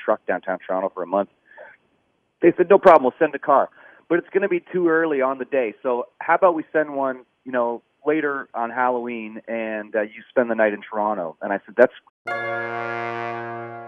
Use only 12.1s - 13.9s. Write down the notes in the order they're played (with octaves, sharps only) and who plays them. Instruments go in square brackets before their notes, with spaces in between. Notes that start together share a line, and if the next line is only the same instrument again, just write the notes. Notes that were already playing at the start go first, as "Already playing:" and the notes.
[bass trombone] A#2 [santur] C#5 F5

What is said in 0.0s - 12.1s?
truck downtown Toronto for a month. They said no problem, we'll send a car, but it's going to be too early on the day. So how about we send one, you know, later on Halloween, and uh, you spend the night in Toronto? And I said that's